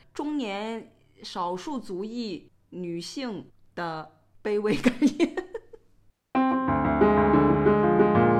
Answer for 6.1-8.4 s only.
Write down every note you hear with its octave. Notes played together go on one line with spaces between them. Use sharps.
C4
C4
D2
D2
G#3
D2
D3
D3
G#3
F3
G#3
A#2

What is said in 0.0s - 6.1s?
中年少数族裔女性的卑微感言。